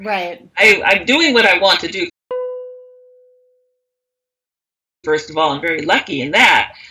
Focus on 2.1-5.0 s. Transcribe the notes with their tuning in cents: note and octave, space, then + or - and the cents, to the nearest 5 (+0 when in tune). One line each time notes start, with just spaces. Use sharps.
B4 +30